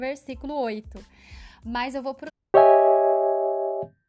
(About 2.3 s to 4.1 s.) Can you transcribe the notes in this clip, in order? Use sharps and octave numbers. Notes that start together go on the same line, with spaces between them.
G4 C#5 D#5 E5 G#5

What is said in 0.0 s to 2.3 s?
versículo 8. Mas eu vou pro